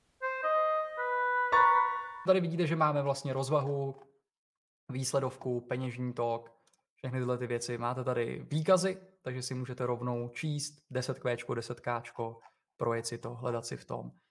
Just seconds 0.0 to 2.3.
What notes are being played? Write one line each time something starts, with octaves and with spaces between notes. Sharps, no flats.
C5
D#5
B4
A#5 C#6 A6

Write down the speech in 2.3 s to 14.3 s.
tady vidíte, že máme vlastně rozvahu, výsledovku, peněžní tok, všechny tyhle ty věci. Máte tady výkazy, takže si můžete rovnou číst 10Q, 10K, projet si to, hledat si v tom.